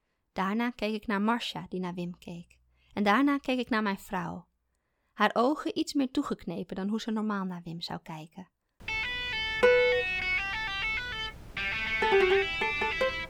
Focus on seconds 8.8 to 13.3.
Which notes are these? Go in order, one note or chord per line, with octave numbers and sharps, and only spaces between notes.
A4
B4
A4
A4 B4
F#4
F#4
G4
A4
G4
A4
B4
A4
G3
A3
A3
B3 A4
G4
C4 F#4
G4
F#4
E4
D4 A4
A4
E4
C5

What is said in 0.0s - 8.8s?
Daarna keek ik naar Marcia, die naar Wim keek. En daarna keek ik naar mijn vrouw. Haar ogen iets meer toegeknepen dan hoe ze normaal naar Wim zou kijken.